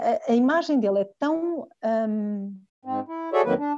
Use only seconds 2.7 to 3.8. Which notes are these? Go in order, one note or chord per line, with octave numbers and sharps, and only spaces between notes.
G#2 C4
E4
F#4 G#4 A4 C#5 D5 E5
F2 D#3 F#3 A#3 B4
D4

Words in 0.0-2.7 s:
a, a imagem dele é tão um,